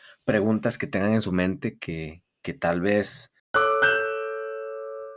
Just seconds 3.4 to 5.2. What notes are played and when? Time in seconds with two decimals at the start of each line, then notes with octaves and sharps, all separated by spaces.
3.54 A4 C#5 D6 E6 F#6
3.82 F#6 G6 E7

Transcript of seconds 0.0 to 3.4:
preguntas que tengan en su mente que, que tal vez